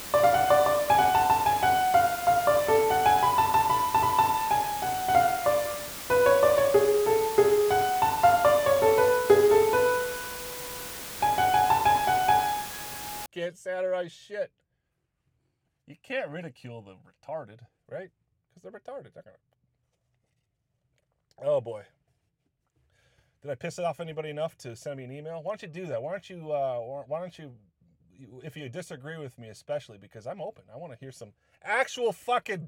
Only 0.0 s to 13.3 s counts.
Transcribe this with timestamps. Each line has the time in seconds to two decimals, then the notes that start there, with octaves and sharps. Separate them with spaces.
0.14 D5
0.24 F5
0.34 F#5
0.50 D5
0.66 D5
0.90 G#5
0.98 F#5
1.15 A5
1.30 A5
1.46 G#5
1.63 F#5
1.94 F5
2.27 F5
2.47 D5
2.68 A4
2.90 F#5
3.06 G#5
3.23 B5
3.38 A5
3.54 A5
3.70 B5
3.94 A5
4.03 B5
4.19 A5
4.51 G#5
4.82 F#5
5.08 F#5
5.15 F5
5.46 D5
6.10 B4
6.26 C#5
6.43 D5
6.58 C#5
6.74 G#4
7.06 A4
7.38 G#4
7.70 F#5
8.02 A5
8.23 F5
8.45 D5
8.66 C#5
8.82 A4
8.98 B4
9.30 G#4
9.51 A4
9.73 B4
11.22 G#5
11.38 F#5
11.54 G#5
11.70 A5
11.85 G#5
12.07 F#5
12.28 G#5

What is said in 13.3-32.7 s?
can't satirize shit. You can't ridicule the retarded, right? Because they're retarded. They're gonna... Oh boy. Did I piss off anybody enough to send me an email? Why don't you do that? Why don't you? Uh, why don't you? If you disagree with me, especially because I'm open, I want to hear some actual fucking